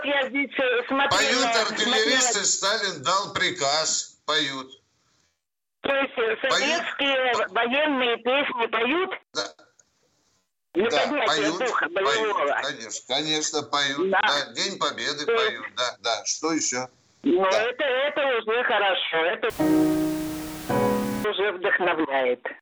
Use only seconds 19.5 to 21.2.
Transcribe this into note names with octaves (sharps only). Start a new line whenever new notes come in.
D#3 F#3 D#4
B2 G#3 C#4 B4